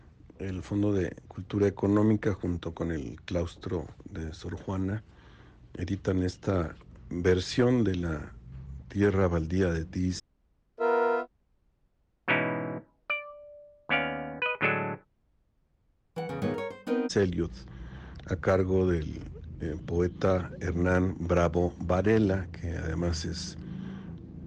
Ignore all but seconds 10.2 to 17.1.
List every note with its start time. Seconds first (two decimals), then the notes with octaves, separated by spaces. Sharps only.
10.80 B3 F4 A#4 E5
12.28 G#2 B2 E3 C#4 D#4 E4
13.10 D5
13.89 D#2 B3 C#4 D5 F5
14.42 B4 D#5
14.61 A2 D3 F#3 G#3 D4 A4
16.16 E3 F#5
16.29 E2 C#3
16.42 D#2 A#2 D#3 G#3 B3 C#5
16.54 A#4 C#5
16.70 C5
16.87 B3 C4 D#4 A#4 B4